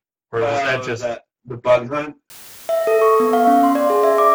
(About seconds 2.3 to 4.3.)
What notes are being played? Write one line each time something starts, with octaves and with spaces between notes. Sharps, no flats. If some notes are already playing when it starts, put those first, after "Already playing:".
E5
A4
C#6
B3
F5
C#4
C6
D5
G#4
E5
D6